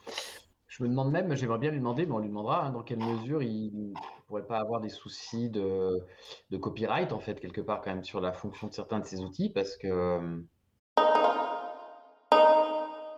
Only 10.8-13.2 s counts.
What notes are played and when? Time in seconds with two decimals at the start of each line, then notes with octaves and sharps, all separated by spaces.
10.97 D#4
11.15 D#4
11.24 F4
12.32 D#4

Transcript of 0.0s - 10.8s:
Je me demande même, j'aimerais bien lui demander, mais on lui demandera hein, dans quelle mesure il ne pourrait pas avoir des soucis de, de copyright, en fait, quelque part, quand même, sur la fonction de certains de ces outils, parce que.